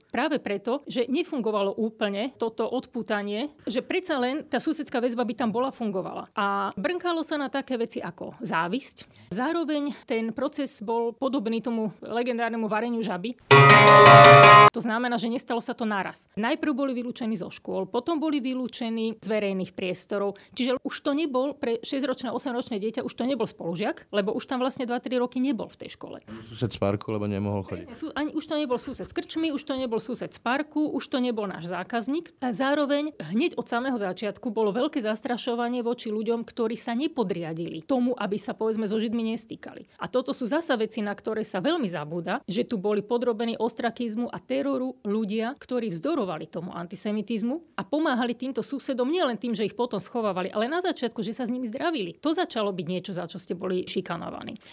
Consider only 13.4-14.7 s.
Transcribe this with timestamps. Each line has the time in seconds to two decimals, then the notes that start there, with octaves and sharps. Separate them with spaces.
13.51 C#3
13.69 G#3
13.87 D4
14.06 C#3
14.24 C#3
14.43 G#3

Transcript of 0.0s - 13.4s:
Práve preto, že nefungovalo úplne toto odputanie, že predsa len tá susedská väzba by tam bola fungovala. A brnkalo sa na také veci ako závisť. Zároveň ten proces bol podobný tomu legendárnemu vareniu žaby.